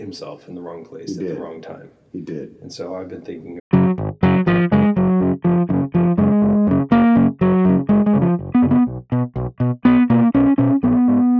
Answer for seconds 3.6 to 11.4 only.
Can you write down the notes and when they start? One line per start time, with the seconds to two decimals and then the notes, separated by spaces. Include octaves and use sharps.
3.73 F#2 C#3 F#3
3.98 G#1
4.23 F#2 C#3 F#3
4.46 G#1 F3
4.72 F#2 C#3 G#3
4.96 F#1 F#3
5.21 F#2 C#3
5.44 F#1 F3
5.69 F#2 D#3
5.73 C#3
5.94 F#1 F3
6.18 F#2 C#3 G#3
6.42 F#1
6.67 F#2 C#3
6.91 F#1 A#3
7.16 F#2 C#3
7.41 F#1 F#3
7.65 F#2 C#3
7.89 F#1 G#3
8.06 G#3
8.13 F#2 C#3
8.22 F3
8.39 F#1
8.55 B3
8.62 F#2 C#3
8.71 B3
8.87 B1
9.12 B2
9.36 B1
9.60 B2
9.85 B1 B3
10.10 B2 A#3
10.34 B1 C#4
10.58 B2 C#4
10.83 A#1 B3
11.08 G#2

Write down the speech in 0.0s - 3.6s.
himself in the wrong place He at did. the wrong time. He did. And so I've been thinking